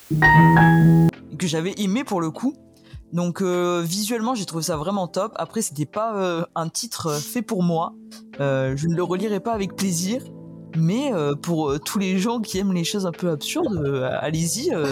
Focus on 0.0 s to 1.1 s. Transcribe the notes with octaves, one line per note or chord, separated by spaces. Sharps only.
D#3
A#5 A#6
E2
E2 G#5 G#6
E2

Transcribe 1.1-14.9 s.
que j'avais aimé pour le coup. Donc euh, visuellement, j'ai trouvé ça vraiment top. Après, c'était pas un titre fait pour moi. Je ne le relirai pas avec plaisir. Mais pour tous les gens qui aiment les choses un peu absurdes, allez-y,